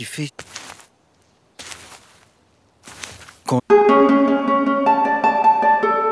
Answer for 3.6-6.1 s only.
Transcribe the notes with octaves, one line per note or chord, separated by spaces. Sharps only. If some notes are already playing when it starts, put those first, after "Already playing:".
G#4
C#4
C#4
C#4
C#4
C#4
A5
D5
A5
A5
D5
A4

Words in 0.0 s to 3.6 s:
fait... Quand